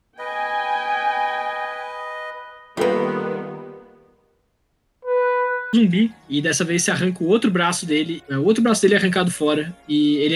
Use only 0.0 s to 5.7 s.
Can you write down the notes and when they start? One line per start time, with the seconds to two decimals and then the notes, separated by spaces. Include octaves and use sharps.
0.19 B4 D#5 G5 G#5
2.77 D#3 G3 A#3 B3 F4 A4 B4
5.05 B4